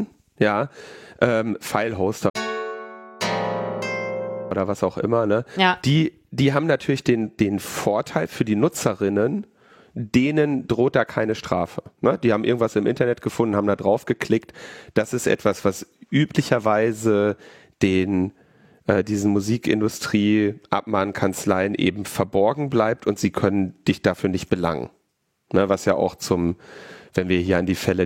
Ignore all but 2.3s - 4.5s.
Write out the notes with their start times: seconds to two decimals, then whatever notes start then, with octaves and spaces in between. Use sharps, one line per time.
2.35 A3 F#4 C#5
3.21 A2 F3 G3 G#3 A#3 B3
3.82 C5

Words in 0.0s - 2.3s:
mhm. ja, ähm, File-Hoster